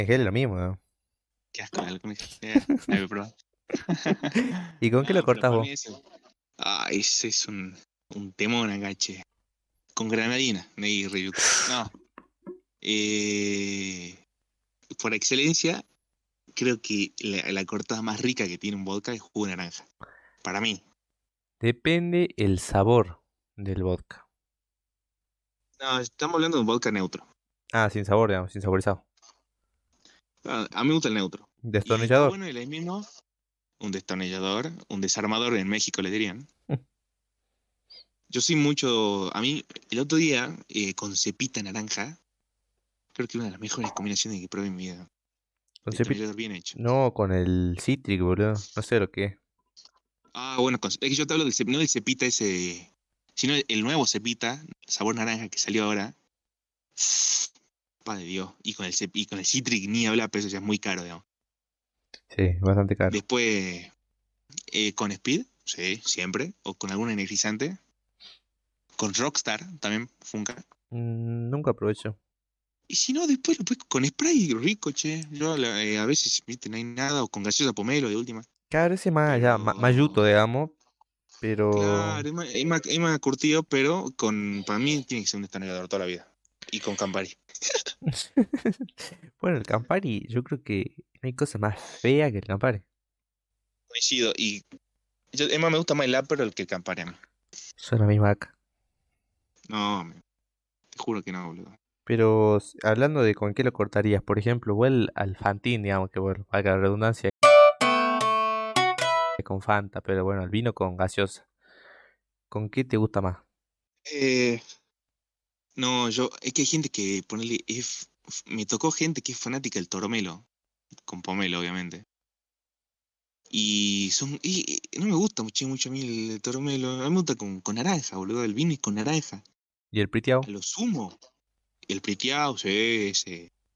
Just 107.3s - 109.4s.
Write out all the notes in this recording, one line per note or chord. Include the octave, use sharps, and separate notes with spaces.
D5 E5 F#5
A3 B3 G5
A3
F#4
B4 E5